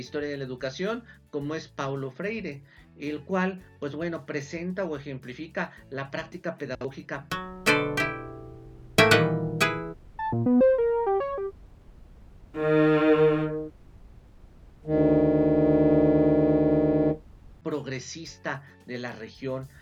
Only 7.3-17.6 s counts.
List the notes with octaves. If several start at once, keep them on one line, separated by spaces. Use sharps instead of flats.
F#3
B2 D3 A4 B4 C5 D5
E4 G4
A2 A3 A#3 E5 G5 G#5
A#2 D#3 E3 G3 B4 F#5
E4 G#4 B4
A5
A#2
B3
C5
A#4
G4
C#5
G4
D#3
D2 D#3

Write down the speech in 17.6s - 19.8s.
progresista de la región